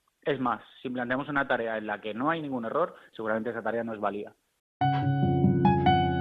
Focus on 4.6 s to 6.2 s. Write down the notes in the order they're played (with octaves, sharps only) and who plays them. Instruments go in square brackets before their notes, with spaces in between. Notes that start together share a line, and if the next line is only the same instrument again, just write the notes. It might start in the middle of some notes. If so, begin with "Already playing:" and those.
[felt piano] C#3 [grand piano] F#5
[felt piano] C#3
F2
F2
[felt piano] F2 [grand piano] G#5
[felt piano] F2 [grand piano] F#5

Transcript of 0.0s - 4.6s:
Es más, si planteamos una tarea en la que no hay ningún error, seguramente esa tarea no es válida.